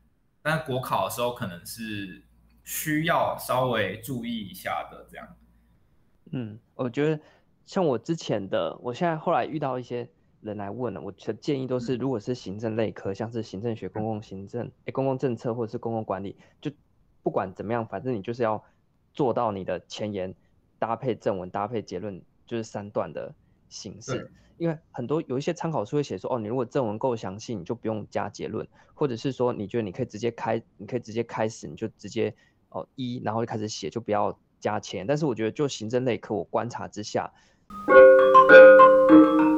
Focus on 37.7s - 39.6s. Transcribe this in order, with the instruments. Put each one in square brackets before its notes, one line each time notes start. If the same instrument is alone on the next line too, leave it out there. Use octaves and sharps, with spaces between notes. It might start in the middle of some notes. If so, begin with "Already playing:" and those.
Already playing: [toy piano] D#6
D4 G4 C5
D6
C6
D4 A4 C5 D#6
C6
D#4 A#4 D6
D6
A#5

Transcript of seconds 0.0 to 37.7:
但国考的时候可能是需要稍微注意一下的，这样。嗯，我觉得像我之前的，我现在后来遇到一些。人来问了，我的建议都是，如果是行政类科，像是行政学、公共行政、诶公共政策或者是公共管理，就不管怎么样，反正你就是要做到你的前言搭配正文搭配结论，就是三段的形式。因为很多有一些参考书会写说，哦，你如果正文够详细，你就不用加结论，或者是说你觉得你可以直接开，你可以直接开始，你就直接哦一，然后就开始写，就不要加前。但是我觉得就行政类科，我观察之下。